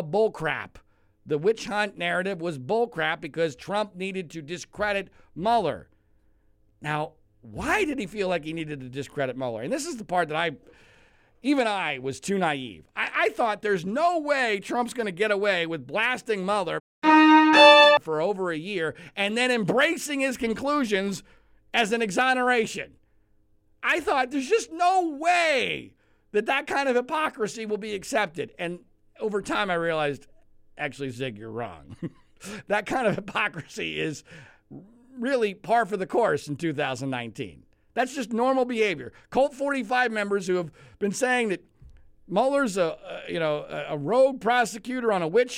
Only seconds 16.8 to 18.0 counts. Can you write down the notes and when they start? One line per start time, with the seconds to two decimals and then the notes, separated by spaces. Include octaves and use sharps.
17.03 D#4
17.53 D5 A5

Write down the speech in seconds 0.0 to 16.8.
bullcrap. The witch hunt narrative was bullcrap because Trump needed to discredit Mueller. Now, why did he feel like he needed to discredit Mueller? And this is the part that I, even I, was too naive. I, I thought there's no way Trump's going to get away with blasting Mueller